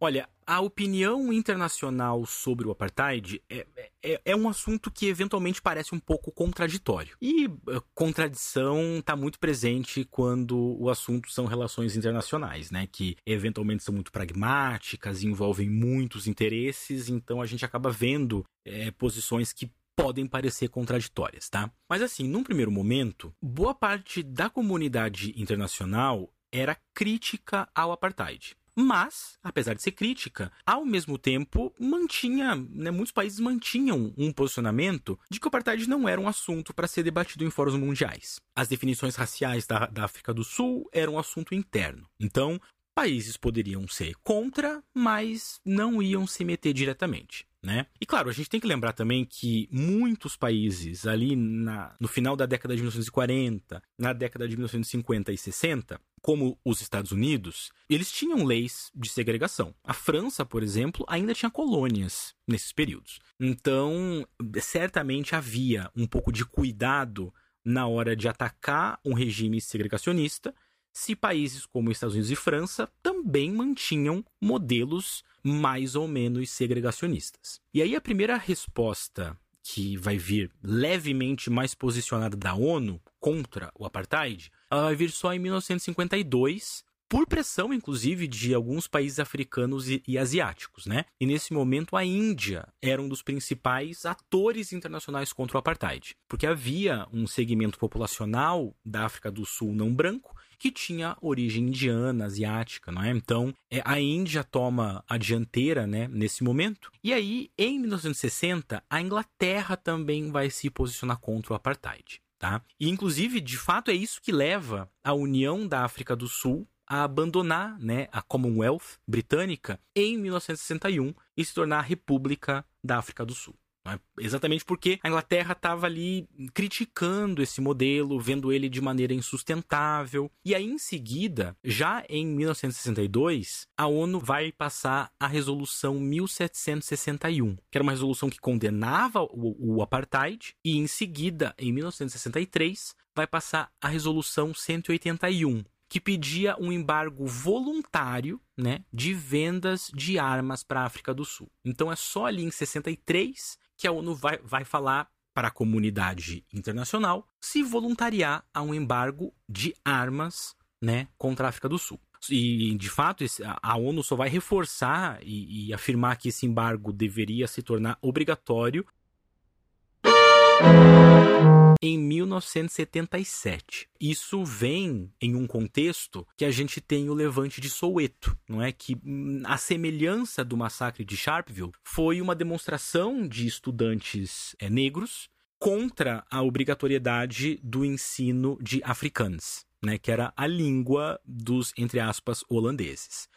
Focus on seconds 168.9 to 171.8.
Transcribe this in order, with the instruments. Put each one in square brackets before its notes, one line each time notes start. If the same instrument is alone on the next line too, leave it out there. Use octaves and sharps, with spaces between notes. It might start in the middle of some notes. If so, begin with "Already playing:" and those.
[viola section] A#4 D5
[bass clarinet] E3 [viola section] G#3 C4 E4
[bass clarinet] D#3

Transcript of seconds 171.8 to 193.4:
em 1977. Isso vem em um contexto que a gente tem o levante de Soweto, não é? Que hum, a semelhança do massacre de Sharpeville foi uma demonstração de estudantes é, negros contra a obrigatoriedade do ensino de africans. Né, que era a língua dos, entre aspas, holandeses.